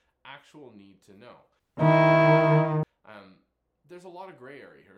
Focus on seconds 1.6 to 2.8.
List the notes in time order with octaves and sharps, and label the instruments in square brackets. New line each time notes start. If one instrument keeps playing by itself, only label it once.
[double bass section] D#3 [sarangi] E4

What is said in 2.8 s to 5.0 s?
Um, there's a lot of gray area here.